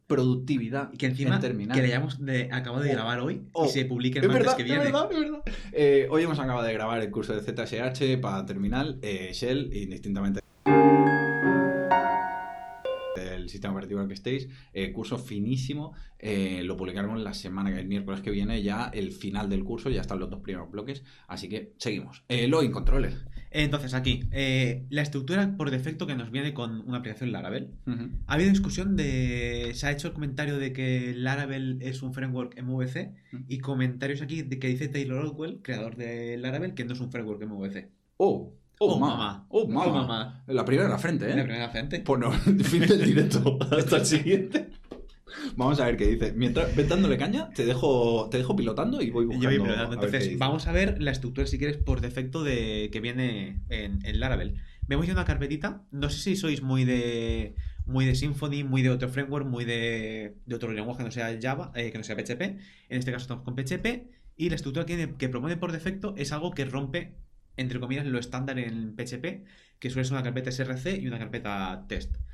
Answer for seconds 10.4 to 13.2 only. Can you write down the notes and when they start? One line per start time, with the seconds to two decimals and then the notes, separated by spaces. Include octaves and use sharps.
10.66 D3 A#3 C#4 G4 G#5
11.07 G#6
11.42 C#3 F#3 G3
11.91 F5 F#5 A#5
12.85 C5